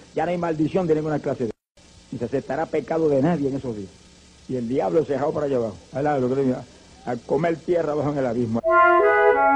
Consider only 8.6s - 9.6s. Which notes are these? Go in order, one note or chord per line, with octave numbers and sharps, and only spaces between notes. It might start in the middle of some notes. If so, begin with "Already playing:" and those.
F4 E5
G#4 B4
C#4